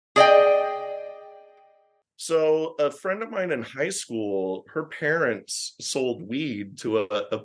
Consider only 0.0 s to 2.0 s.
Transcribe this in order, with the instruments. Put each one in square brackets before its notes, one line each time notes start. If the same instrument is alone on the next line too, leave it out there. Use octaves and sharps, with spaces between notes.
[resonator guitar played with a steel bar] G#4 D5 D#5 G5